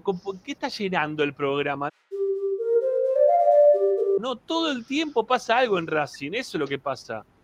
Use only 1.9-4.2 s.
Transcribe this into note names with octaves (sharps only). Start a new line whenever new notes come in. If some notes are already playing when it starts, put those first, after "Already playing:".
G4
G4
A#4
C5
C5
D5
F5
D5
D5
G4
A#4
G4